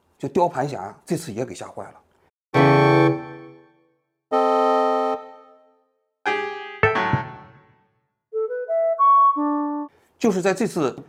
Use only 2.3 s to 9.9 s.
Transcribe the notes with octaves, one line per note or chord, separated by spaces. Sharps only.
E2 C#3 E3 A4 G5 C#6
C4 A4 D#5
G4 G#4 G5
A4 E5 G5
A2 F#3
A4
B4
E5
C#6
D4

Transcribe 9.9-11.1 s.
就是在这次